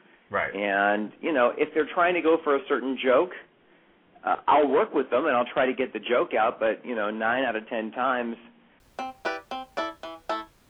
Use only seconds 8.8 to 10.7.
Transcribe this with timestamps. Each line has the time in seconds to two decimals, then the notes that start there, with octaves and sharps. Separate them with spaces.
8.99 C4
9.25 E4 G4 B4 D5
9.51 C4
9.77 E4 A4 D5
10.03 E3
10.29 A3 E4 A4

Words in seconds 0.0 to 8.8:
Right. And you know, if they're trying to go for a certain joke, uh, I'll work with them and I'll try to get the joke out, but you know, nine out of ten times,